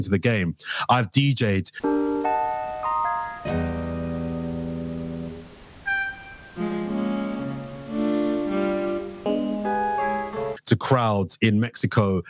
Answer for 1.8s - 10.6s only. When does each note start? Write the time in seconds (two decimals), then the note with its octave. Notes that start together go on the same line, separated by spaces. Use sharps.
1.84 D4 G4 A#4
2.24 D#5 F#5 A5
2.83 A#5 C6 D#6
3.05 F5 G#6
3.45 E2 G2 G3 D#5
5.87 G5
6.56 F3 G#3
6.86 G#3 A#3 C#4
7.43 C#3
7.89 A3 D4 F4
8.49 G3 F4
9.26 G#3 B3 D4
9.65 B3 G4 G#5
9.98 E4 G#4 C#5
10.33 C#3 A3